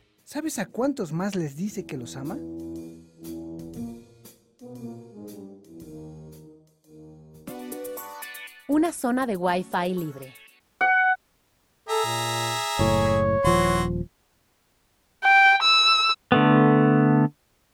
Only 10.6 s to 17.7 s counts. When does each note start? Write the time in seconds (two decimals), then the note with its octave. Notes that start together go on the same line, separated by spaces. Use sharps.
10.81 F#5
11.89 G#4 A4 E5 A#5
12.05 A#2
12.79 F#1 A2 C#5
13.44 D#1 E3 F3 F#4 C6
15.24 G5
15.63 E6
16.32 D3 A3 B3